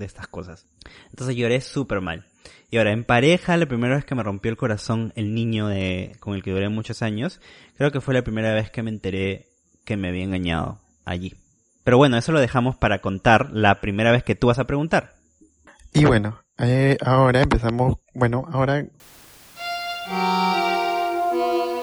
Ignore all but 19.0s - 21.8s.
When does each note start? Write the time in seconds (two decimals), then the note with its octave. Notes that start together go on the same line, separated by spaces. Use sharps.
19.58 F5
20.08 F#3 G4 A#4
20.54 F4
21.31 B3